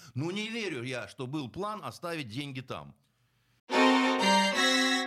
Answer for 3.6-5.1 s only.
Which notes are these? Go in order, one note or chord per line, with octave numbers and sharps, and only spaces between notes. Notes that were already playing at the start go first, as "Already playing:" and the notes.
C4 F#4 A4 A#4 D#5
G3 D5 A#5 G6 C7
C4 F#4 E6 G#6 A#6 B6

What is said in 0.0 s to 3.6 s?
Ну не верю я, что был план оставить деньги там.